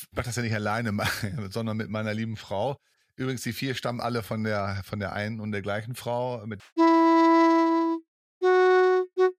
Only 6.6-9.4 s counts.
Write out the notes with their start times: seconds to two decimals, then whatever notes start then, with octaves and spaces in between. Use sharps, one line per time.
6.77 E4
8.42 F#4
9.17 F#4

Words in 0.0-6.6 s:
mache das ja nicht alleine, sondern mit meiner lieben Frau. Übrigens, die vier stammen alle von der, von der einen und der gleichen Frau, mit